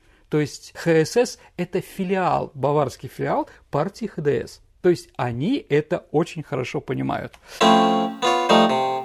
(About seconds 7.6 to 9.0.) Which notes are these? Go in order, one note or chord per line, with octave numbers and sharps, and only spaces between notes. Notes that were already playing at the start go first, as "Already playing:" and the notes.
F3 A3 C4 C#4 E4
B3 F4 C#5
F3 G3 A3 D#4
C3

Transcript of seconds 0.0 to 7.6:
то есть ХСС– это филиал, баварский филиал партии ХДС. То есть они это очень хорошо понимают.